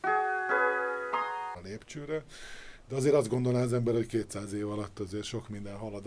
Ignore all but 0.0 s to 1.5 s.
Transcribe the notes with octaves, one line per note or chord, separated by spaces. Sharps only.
F#4 G#4
C#4 G#4 B4
A#5 C6 D#6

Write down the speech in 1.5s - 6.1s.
a lépcsőre, de azért azt gondolná az ember, hogy 200 év alatt azért sok minden halad